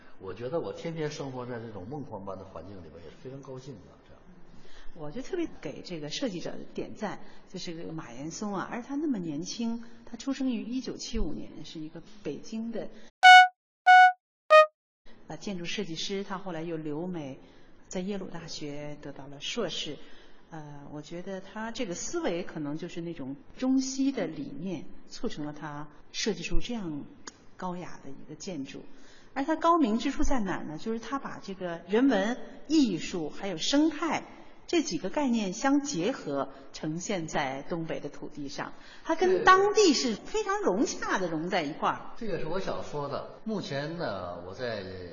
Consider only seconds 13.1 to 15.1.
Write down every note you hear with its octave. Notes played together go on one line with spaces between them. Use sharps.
F#5
F#5
D#5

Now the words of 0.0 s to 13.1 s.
我觉得我天天生活在这种梦幻般的环境里边，也是非常高兴的。这样，我就特别给这个设计者点赞，就是这个马岩松啊，而且他那么年轻，他出生于一九七五年，是一个北京的